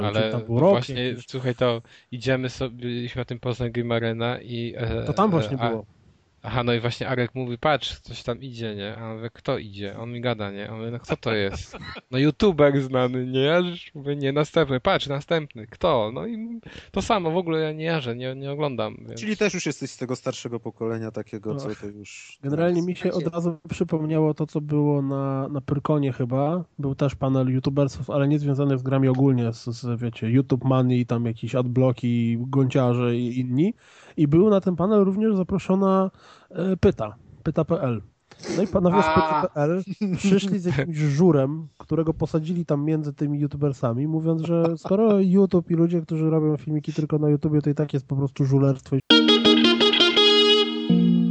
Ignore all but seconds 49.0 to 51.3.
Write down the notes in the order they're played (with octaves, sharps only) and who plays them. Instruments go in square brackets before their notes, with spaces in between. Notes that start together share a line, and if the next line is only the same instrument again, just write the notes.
[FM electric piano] A#3 D#4 [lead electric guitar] A#4
[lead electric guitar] G#4
[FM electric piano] A#3 D#4 [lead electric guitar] G#4
[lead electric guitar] F4
G#4
F4
G#4
[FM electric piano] F3 A#3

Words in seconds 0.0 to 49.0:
Ale tam był rok, właśnie, jakiś... słuchaj, to idziemy sobie, byliśmy na tym Poznań Game Arena i... E, to tam właśnie a, było. Aha, no i właśnie Arek mówi, patrz, coś tam idzie, nie? A on mówi, kto idzie? On mi gada, nie? On mówi, no kto to jest? No youtuber znany, nie? Ja już mówię, nie, następny, patrz, następny, kto? No i to samo, w ogóle ja nie jarzę, nie, nie oglądam. Więc... Czyli też już jesteś z tego starszego pokolenia takiego, co to już... Generalnie mi się od razu przypomniało to, co było na, na Pyrkonie chyba. Był też panel youtubersów, ale nie związanych z grami ogólnie, z, z wiecie, YouTube Money, tam jakieś adblocki, gąciarze i inni. I był na ten panel również zaproszona e, Pyta, pyta.pl. No i panowie z pyta.pl przyszli z jakimś żurem, którego posadzili tam między tymi youtubersami, mówiąc, że skoro YouTube i ludzie, którzy robią filmiki tylko na YouTubie, to i tak jest po prostu żulerstwo i